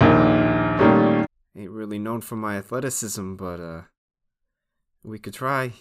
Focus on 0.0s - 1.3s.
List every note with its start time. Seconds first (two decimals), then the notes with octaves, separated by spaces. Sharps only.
0.01 A#1 D#2 A#2 D#3 A#4
0.79 A#2 D#3 G3 A3 C#4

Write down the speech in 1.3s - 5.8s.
ain't really known for my athleticism, but uh, we could try.